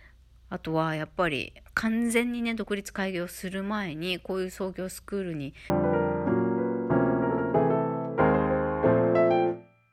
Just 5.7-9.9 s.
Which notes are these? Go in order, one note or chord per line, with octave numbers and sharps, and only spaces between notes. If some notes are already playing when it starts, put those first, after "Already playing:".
Already playing: F2 D3 G3
B4
A#4
A#2 F#3 A#3 C#4
B4
D2 C3 F3 A#3 C#4
A#4
A4
A#4
C3 E3 A3 G#4
A4
D#2 D#3 G#3 C4 A#4
C5
C5
A#2 F3 A3 C4
E5
G5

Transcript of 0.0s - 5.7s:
あとはやっぱり完全にね、独立開業する前にこういう創業スクールに